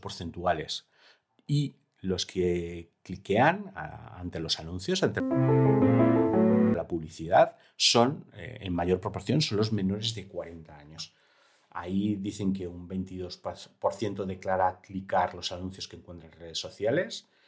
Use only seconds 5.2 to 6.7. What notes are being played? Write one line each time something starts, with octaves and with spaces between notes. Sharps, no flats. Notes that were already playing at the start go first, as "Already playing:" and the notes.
Already playing: C4
C3 E4
A4
G#3
A#2 C4
E4
A4
A2 F#3
B3